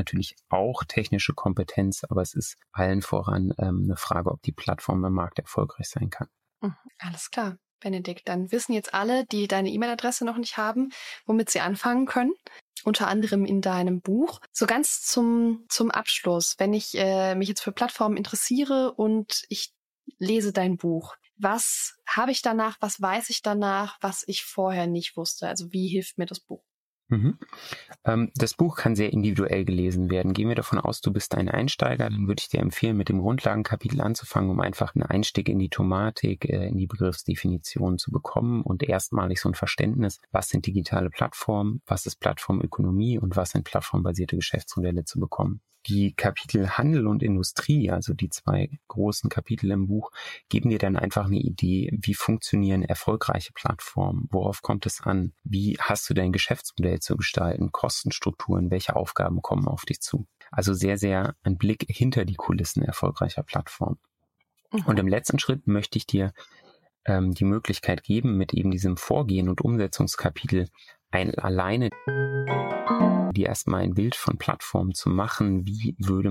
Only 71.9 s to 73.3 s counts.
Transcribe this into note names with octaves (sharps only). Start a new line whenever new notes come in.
B4
C3 G#4 G6
F3 G3 A#3 B5 C#7
C4 D#4 F#4
A#3 B5 C6 D6 D#6
D#3 F3 F#3 A3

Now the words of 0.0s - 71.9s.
natürlich auch technische Kompetenz, aber es ist allen voran ähm, eine Frage, ob die Plattform im Markt erfolgreich sein kann. Mhm, alles klar. Benedikt, dann wissen jetzt alle, die deine E-Mail-Adresse noch nicht haben, womit sie anfangen können unter anderem in deinem Buch. So ganz zum, zum Abschluss, wenn ich äh, mich jetzt für Plattformen interessiere und ich lese dein Buch, was habe ich danach, was weiß ich danach, was ich vorher nicht wusste? Also wie hilft mir das Buch? Mhm. Ähm, das Buch kann sehr individuell gelesen werden. Gehen wir davon aus, du bist ein Einsteiger, dann würde ich dir empfehlen, mit dem Grundlagenkapitel anzufangen, um einfach einen Einstieg in die Tomatik, äh, in die Begriffsdefinition zu bekommen und erstmalig so ein Verständnis, was sind digitale Plattformen, was ist Plattformökonomie und was sind plattformbasierte Geschäftsmodelle zu bekommen. Die Kapitel Handel und Industrie, also die zwei großen Kapitel im Buch, geben dir dann einfach eine Idee, wie funktionieren erfolgreiche Plattformen, worauf kommt es an, wie hast du dein Geschäftsmodell zu gestalten, Kostenstrukturen, welche Aufgaben kommen auf dich zu. Also sehr, sehr ein Blick hinter die Kulissen erfolgreicher Plattformen. Mhm. Und im letzten Schritt möchte ich dir ähm, die Möglichkeit geben, mit eben diesem Vorgehen und Umsetzungskapitel ein, alleine